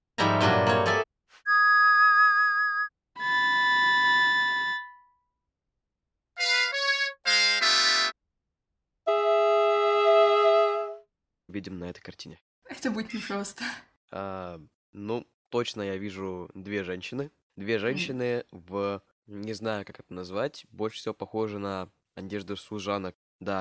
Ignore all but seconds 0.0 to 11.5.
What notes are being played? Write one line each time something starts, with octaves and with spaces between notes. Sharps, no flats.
G#2 F3 G3 E5 G#5 A#5
G2 A#2 F#3 D4 F#4
A#3 C4 C#5
G#4 A4 D5 E5 G#5
D#6 G#6
B5 A6
B4 F5
C#5
G#3 C5 F5
A3 B3 D4 F4 G4 E5
G#4 E5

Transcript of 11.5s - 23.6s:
видим на этой картине? Это будет непросто. А, ну, точно я вижу две женщины. Две женщины в, не знаю, как это назвать, больше всего похожи на одежду служанок. Да,